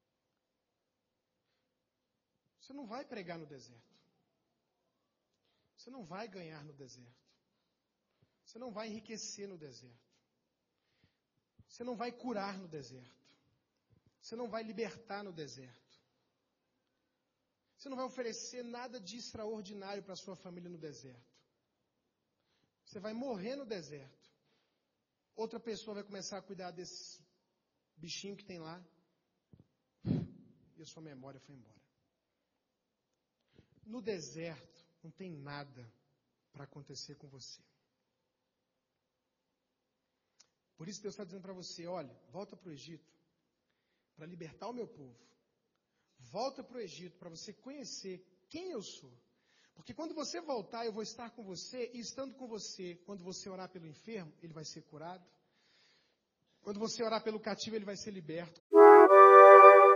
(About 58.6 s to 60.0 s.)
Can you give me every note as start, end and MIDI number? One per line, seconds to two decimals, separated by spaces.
58.72 59.07 64
58.72 59.07 66
58.72 59.07 68
59.07 59.92 67
59.07 59.92 71
59.07 59.92 74
59.07 59.92 86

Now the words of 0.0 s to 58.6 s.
Você não vai pregar no deserto. Você não vai ganhar no deserto. Você não vai enriquecer no deserto. Você não vai curar no deserto. Você não vai libertar no deserto. Você não vai oferecer nada de extraordinário para sua família no deserto. Você vai morrer no deserto. Outra pessoa vai começar a cuidar desse bichinho que tem lá. E a sua memória foi embora. No deserto não tem nada para acontecer com você. Por isso Deus está dizendo para você: olha, volta para o Egito para libertar o meu povo. Volta para o Egito para você conhecer quem eu sou. Porque quando você voltar, eu vou estar com você, e estando com você, quando você orar pelo enfermo, ele vai ser curado. Quando você orar pelo cativo, ele vai ser liberto.